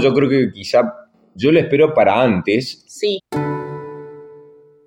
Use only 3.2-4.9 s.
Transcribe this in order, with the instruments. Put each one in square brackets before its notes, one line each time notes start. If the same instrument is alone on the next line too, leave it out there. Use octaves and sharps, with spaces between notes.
[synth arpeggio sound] D3 D4 F#4 [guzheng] A4 B4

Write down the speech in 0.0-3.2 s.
Yo creo que quizá yo lo espero para antes, Sí.